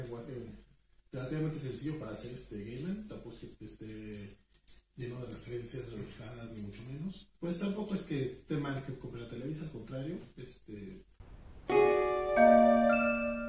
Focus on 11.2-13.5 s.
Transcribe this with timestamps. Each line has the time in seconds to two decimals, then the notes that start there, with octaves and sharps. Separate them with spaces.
11.70 F#4 G#4 D5
12.36 A#3 D#5 F5 G6
12.89 F6 E7